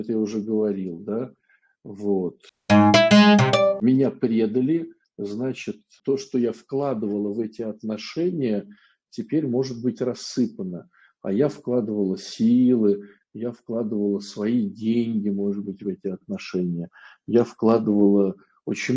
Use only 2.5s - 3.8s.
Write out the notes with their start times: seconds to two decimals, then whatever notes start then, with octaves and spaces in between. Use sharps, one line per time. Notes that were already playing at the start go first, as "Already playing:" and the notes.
2.70 G#2
2.94 E4
3.11 G#3
3.39 C3
3.53 D5